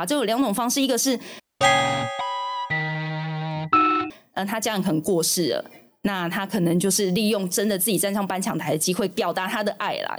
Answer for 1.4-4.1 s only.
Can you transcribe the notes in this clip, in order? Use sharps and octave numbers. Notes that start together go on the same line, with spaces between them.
A#2 C#3 C#5 G5 G#5 D#6 B6 C7
B5
D#3 B6
D#4 F4 F#4 E6 D#7 E7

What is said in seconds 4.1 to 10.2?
呃他家人可能过世了。那他可能就是利用真的自己站上颁奖台的机会，表达他的爱啦。